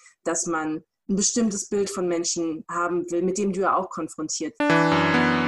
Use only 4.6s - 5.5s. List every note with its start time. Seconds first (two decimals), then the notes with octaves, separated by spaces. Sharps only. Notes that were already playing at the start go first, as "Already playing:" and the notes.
Already playing: D4
4.70 E3
4.91 F#2
5.14 B3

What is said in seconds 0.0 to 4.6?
dass man ein bestimmtes Bild von Menschen haben will, mit dem du ja auch konfrontiert